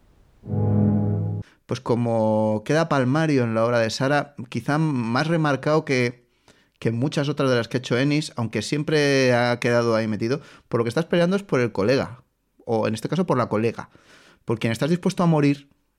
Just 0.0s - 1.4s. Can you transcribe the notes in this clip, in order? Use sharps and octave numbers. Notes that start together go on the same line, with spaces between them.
D2 G#2 B2 D3 E3 G#3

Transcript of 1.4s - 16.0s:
pues como queda palmario en la obra de Sara, quizá más remarcado que, que muchas otras de las que ha hecho Ennis, aunque siempre ha quedado ahí metido, por lo que estás peleando es por el colega, o en este caso por la colega, por quien estás dispuesto a morir.